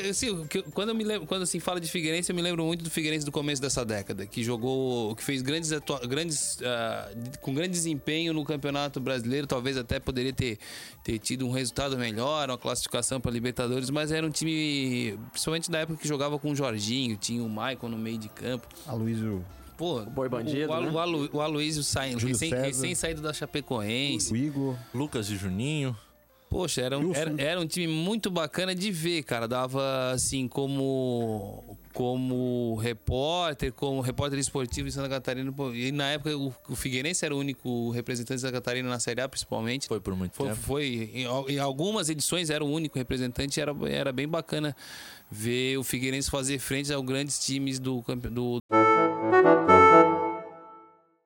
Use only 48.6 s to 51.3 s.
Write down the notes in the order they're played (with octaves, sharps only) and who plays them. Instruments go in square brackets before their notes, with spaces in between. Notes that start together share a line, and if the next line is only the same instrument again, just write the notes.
[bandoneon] A2 A4
E3
A2
F#4
E3 D4
F#2 A4
E3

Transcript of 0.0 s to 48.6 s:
Eu, Assim, o que- quando eu me lembro, quando assim fala de Figueirense, eu me lembro muito do Figueirense do começo dessa década, que jogou, que fez grandes, grandes ah, com grande desempenho no Campeonato Brasileiro, talvez até poderia ter, ter tido um resultado melhor, uma classificação para Libertadores, mas era um time, principalmente na época que jogava com o Jorginho, tinha o Maicon no meio de campo. Aloysio, Pô, boi bandido, o, Alu- né? o, Alu- o Aloysio saindo, recém, recém saído da Chapecoense. o Igor. Lucas e Juninho. Poxa, era um, era, era um time muito bacana de ver, cara. Dava, assim, como, como repórter, como repórter esportivo de Santa Catarina. E na época o, o Figueirense era o único representante de Santa Catarina na Série A, principalmente. Foi por muito Foi, tempo. foi em, al- em algumas edições era o único representante. Era, era bem bacana ver o Figueirense fazer frente aos grandes times do, do,